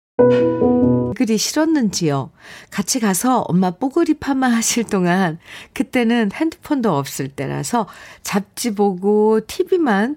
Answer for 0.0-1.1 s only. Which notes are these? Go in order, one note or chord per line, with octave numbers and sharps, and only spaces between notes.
B2 B4
E4
B3
B2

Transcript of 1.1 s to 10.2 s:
그리 싫었는지요. 같이 가서 엄마 뽀글이 파마 하실 동안 그때는 핸드폰도 없을 때라서 잡지 보고 TV만